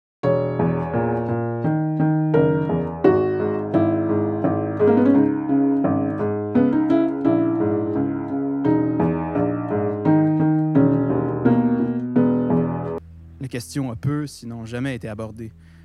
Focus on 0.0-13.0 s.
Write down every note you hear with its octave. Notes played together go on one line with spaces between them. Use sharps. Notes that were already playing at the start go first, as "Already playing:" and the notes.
E1 C#5
E2
A#2
A#2
D#3
D#3
F#1 A#4
E2
G#1 F#4
G#2
G#1 E4
G#2
G#1
G#2 G#3
A#3
B3
C#4
C#2 D#4
C#3
G#1
G#2
C#2 B3
D#4
C#3 E4
A#1 E4
G#2
C#2
C#3
E1 D#4
E2
A#1
G#2
D#3 D#4
D#3
E1 C#4
D#2
B2 A#3
B2
E1 B3
E2